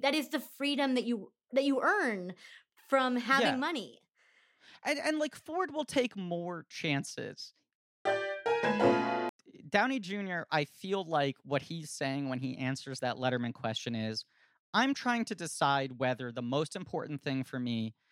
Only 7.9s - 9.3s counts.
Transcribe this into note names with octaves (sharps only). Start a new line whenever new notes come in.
G4 D5 G6
A#4 G#5
G#3 B4 G#6 E7
B2 A3 C#4 F4 B4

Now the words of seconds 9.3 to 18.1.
Downey Jr., I feel like what he's saying when he answers that Letterman question is I'm trying to decide whether the most important thing for me